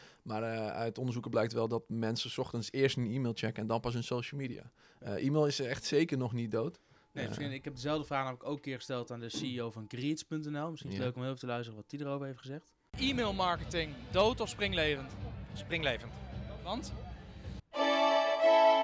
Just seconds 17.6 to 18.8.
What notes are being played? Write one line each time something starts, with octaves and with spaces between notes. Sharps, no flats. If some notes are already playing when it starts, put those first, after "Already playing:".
C#4 E4 A4 D5
C#4 E4 A4 E5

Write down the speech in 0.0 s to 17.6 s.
Maar uit onderzoeken blijkt wel dat mensen 's eerst een e-mail checken en dan pas hun social media. Eh, e-mail is echt zeker nog niet dood. nee, Eh, misschien, ik heb dezelfde vraag namelijk ook een keer gesteld aan de CEO van Greets.nl. Misschien is het Ja. leuk om even te luisteren wat die erover heeft gezegd. E-mail marketing, dood of springlevend? Springlevend. Want?